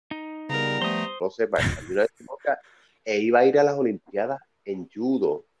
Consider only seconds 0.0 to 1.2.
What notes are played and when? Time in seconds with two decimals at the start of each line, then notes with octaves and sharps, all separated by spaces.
0.11 D#4
0.50 C#3 G3 B3 A#4 A#5
0.82 F3 A3 C5 D#6